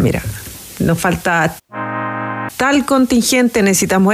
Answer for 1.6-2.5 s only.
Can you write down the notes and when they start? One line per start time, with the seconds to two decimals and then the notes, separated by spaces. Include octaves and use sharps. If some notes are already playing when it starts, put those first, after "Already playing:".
1.71 A#2 G#3 C4 D#4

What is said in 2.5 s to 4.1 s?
tal contingente, necesitamos